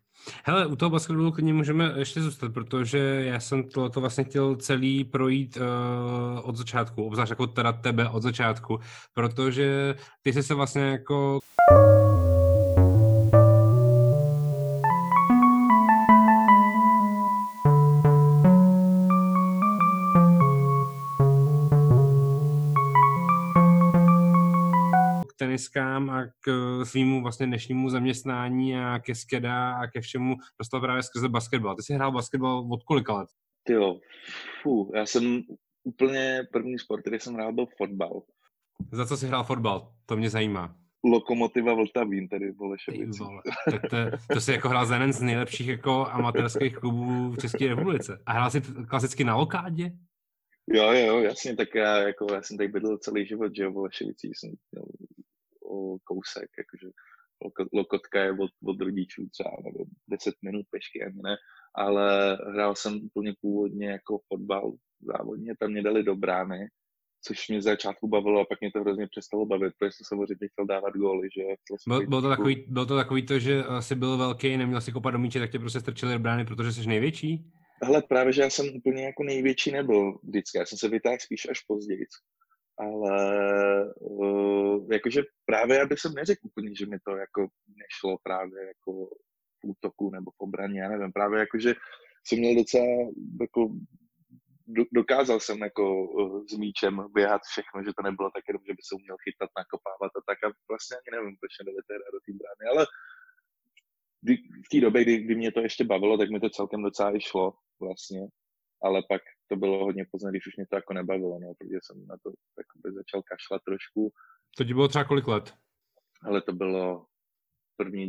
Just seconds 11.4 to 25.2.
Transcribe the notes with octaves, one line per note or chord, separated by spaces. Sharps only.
F5
F#2 D5
G#2 C#5
F2
G#2
F#2
F2
F#2
A2
A2 D5
B2
D3
C#3
A5
F3 B5
B5
C#6
B3
C#6
A3 B5
A5
A3 B5
A5
G#3 B5
A3
G#3
D3
D3
F#3
D6
C#6
G#3 D6
F3 D6
F#3
F3
C#3 C#6
C#3
D3
D3
B2
C#3
D3
C#3 C#6
B5
C#6
F3
D6
F3 C#6
C#6
F3
D6
C#6
C#6
B5
F#5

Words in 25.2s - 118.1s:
k teniskám a k svýmu vlastně dnešnímu zaměstnání a ke skeda a ke všemu dostal právě skrze basketbal. Ty jsi hrál basketbal od kolika let? Ty jo, fů, já jsem úplně první sport, který jsem hrál, byl fotbal. Za co jsi hrál fotbal? To mě zajímá. Lokomotiva Vltavín, tedy Bolešovici. To, to, to si jako hrál za jeden z nejlepších jako amatérských klubů v České republice. A hrál jsi klasicky na lokádě? Jo, jo, jasně, tak já, jako, já jsem tady bydlel celý život, že jo, Bolešovici jsem měl o kousek, jakože Lokotka je od, od rodičů třeba, nebo 10 minut pešky, ani ne, ale hrál jsem úplně původně jako fotbal závodně, tam mě dali do brány, což mě z začátku bavilo a pak mě to hrozně přestalo bavit, protože jsem samozřejmě chtěl dávat góly, že byl, bylo, to takový, bylo to takový to, že jsi byl velký, neměl si kopat do míče, tak tě prostě strčili do brány, protože jsi největší? Hele, právě, že já jsem úplně jako největší nebyl vždycky, já jsem se vytáhl spíš až později. Ale uh, jakože právě já bych jsem neřekl úplně, že mi to jako nešlo právě jako v útoku nebo v obraně, já nevím, právě jakože jsem měl docela jako dokázal jsem jako uh, s míčem běhat všechno, že to nebylo tak jenom, že by se uměl chytat, nakopávat a tak a vlastně ani nevím, proč nedali té do té brány, ale v té době, kdy, kdy, mě to ještě bavilo, tak mi to celkem docela i šlo vlastně, ale pak to bylo hodně pozdě, když už mě to jako nebavilo, no, protože jsem na to by začal kašlat trošku. To ti bylo třeba kolik let? Ale to bylo první,